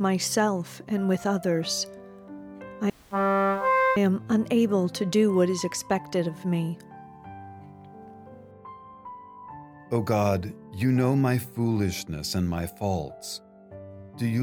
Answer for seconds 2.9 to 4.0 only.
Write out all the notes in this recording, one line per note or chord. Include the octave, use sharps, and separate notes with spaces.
G3
C5